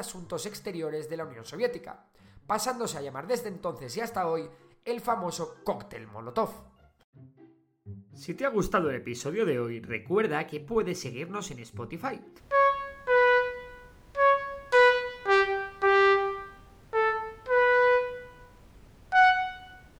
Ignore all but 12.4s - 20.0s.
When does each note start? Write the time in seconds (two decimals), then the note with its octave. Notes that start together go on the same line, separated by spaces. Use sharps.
12.52 C#5
13.08 B4
14.18 C#5
14.73 B4
15.27 G4
15.83 G4
16.94 A4
17.48 B4
19.14 F#5